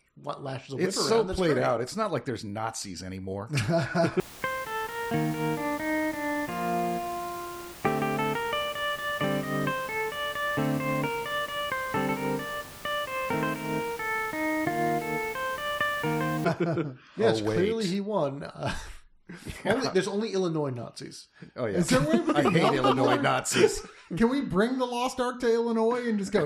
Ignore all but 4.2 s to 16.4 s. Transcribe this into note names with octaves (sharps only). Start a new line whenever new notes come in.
C5
A4
A#4
D#3 A#3
A#4
D4
D#4
D4
F3 A#3 F4
D3 A3 C4 G4
G4
A4
A#4
D5
D5
D5
D3 G3 C4 D5
D#5
C5
A4
D5
D5
D3 A3 C4
C5
A#4
D5
D5
C5
D3 G3 C4 A4
A4
A#4
D5
D5
C5
D#3 A3 C4 A#4
C5
A#4
A4
D#4
D#3 A#3 F4
A4
C5
D5
D5
D#3 A#3 A#4
C5